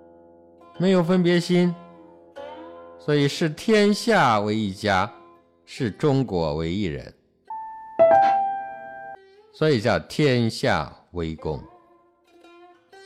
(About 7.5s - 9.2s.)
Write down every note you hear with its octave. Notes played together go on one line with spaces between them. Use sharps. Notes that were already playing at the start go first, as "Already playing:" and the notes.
Already playing: A5
E5
G5